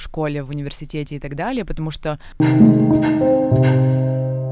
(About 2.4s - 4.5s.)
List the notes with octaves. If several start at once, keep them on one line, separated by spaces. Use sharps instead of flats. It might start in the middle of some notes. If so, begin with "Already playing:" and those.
Already playing: C3 D#3
G#3
D#4
C4
C3